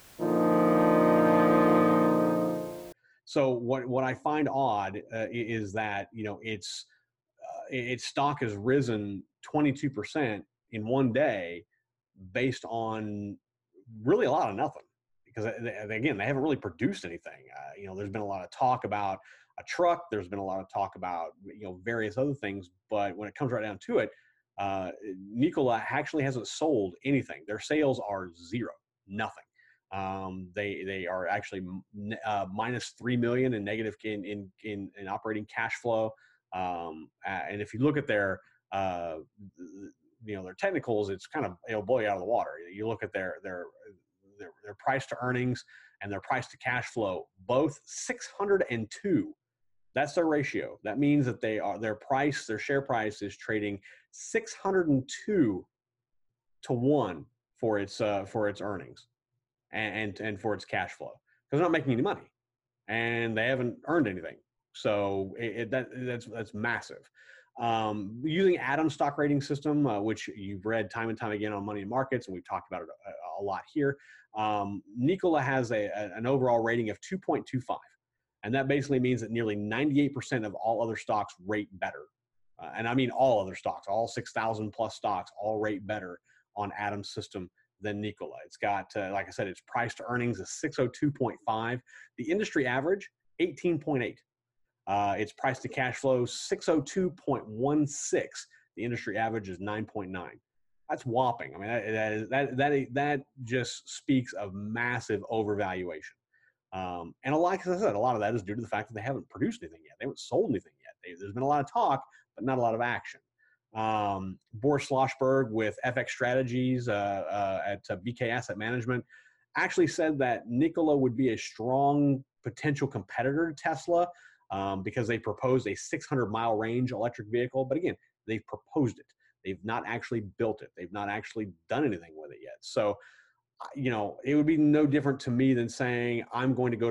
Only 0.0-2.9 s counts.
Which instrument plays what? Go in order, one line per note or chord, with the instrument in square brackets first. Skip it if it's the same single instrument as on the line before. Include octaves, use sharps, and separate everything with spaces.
[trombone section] A#2 D3 F3 D#4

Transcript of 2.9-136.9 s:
So what what I find odd uh, is that you know it's uh, its stock has risen 22 percent in one day based on really a lot of nothing because again they haven't really produced anything. Uh, you know there's been a lot of talk about a truck there's been a lot of talk about you know various other things but when it comes right down to it uh, Nikola actually hasn't sold anything. Their sales are zero nothing. Um, they they are actually uh, minus three million in negative in in, in, in operating cash flow. Um, and if you look at their uh, you know their technicals, it's kind of it'll blow you out of the water. You look at their their their, their price to earnings, and their price to cash flow both 602 that's their ratio. That means that they are their price their share price is trading 602 to 1 for its uh, for its earnings and, and and for its cash flow. Because they're not making any money and they haven't earned anything. So it, it, that that's that's massive um, using Adams stock rating system, uh, which you've read time and time again on Money and Markets, and we've talked about it a, a lot here. Um, Nikola has a, a, an overall rating of 2.25, and that basically means that nearly 98% of all other stocks rate better. Uh, and I mean all other stocks, all 6,000 plus stocks, all rate better on Adams system than Nikola. It's got, uh, like I said, its price to earnings is 602.5. The industry average, 18.8. Uh, its price to cash flow 602.16. The industry average is 9.9. That's whopping. I mean, that, that, that, that just speaks of massive overvaluation. Um, and a lot, like I said, a lot of that is due to the fact that they haven't produced anything yet. They haven't sold anything yet. They, there's been a lot of talk, but not a lot of action. Um, Boris Schlossberg with FX Strategies uh, uh, at uh, BK Asset Management actually said that Nikola would be a strong potential competitor to Tesla um, because they proposed a 600 mile range electric vehicle. But again, they've proposed it. They've not actually built it. They've not actually done anything with it yet. So, you know, it would be no different to me than saying I'm going to go